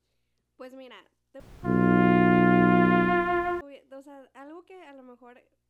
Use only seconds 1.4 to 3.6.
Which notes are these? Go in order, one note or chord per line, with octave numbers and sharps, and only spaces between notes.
B1 F4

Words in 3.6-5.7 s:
o sea, algo que a lo mejor